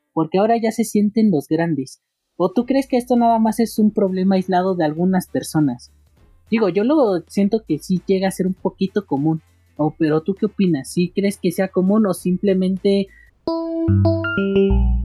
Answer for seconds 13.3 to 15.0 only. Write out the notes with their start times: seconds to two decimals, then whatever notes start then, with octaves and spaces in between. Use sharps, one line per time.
13.47 E4
13.88 G2
14.05 E4
14.24 F6
14.38 G3
14.56 G3
14.70 A#1